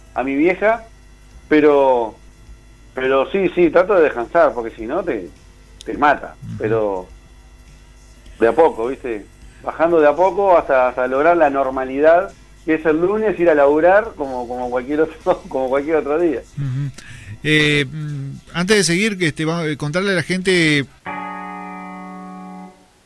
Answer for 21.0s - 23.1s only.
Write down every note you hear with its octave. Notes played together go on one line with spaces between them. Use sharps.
F#3 D4 G#4